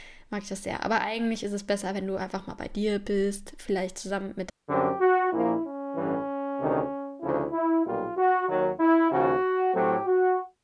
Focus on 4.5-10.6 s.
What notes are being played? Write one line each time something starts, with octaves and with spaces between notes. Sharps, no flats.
F#2 D3 G3 C4 G4
F#4
A#1 A#2 F3 A#3 E4
C#4
A1 G2 E3
D2 C3 D#3
D2 C#3 F3 E4
E4
B1 A#2 G3 A#3 F4
F#4
D#2 D#3 F#3
E4
D#2 C#3 F3 F#4
A2 F#3 A3 C4 G4
F#4